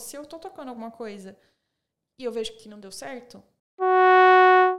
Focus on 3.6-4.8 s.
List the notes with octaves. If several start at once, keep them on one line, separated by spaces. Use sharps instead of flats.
F#4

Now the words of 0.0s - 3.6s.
Se eu estou tocando alguma coisa e eu vejo que não deu certo,